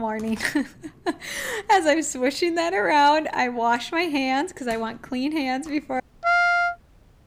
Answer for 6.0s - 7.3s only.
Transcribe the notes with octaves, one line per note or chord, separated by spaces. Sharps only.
F5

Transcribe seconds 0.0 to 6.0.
morning. as I'm swishing that around, I wash my hands because I want clean hands before